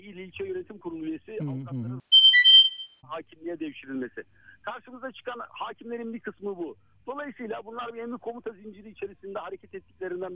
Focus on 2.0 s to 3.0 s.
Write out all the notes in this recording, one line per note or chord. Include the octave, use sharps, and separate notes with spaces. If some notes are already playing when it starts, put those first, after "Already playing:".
G7
G7
B6
G7